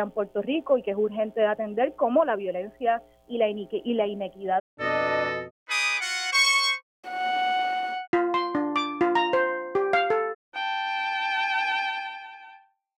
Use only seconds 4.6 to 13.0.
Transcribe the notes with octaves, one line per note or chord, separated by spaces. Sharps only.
F2 B2 D4 A4 D#5
D#4 G#4 B4 D6 D#6
F4 F#4 F#5
C5 C#6
F#5
F4
C6
D4
D6
F4
A#5
C5
G4
F5
A4
G5 A5